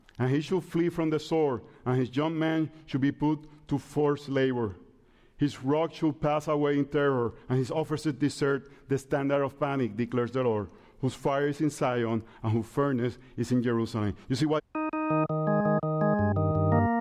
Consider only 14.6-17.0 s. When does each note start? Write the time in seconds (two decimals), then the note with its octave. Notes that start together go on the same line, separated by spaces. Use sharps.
14.75 D#4
14.93 D#4
15.10 D#3
15.29 D#3
15.47 G#3
15.65 D#3
15.83 D#3
16.01 G#3
16.19 G2
16.36 D#3
16.55 G2
16.72 A#3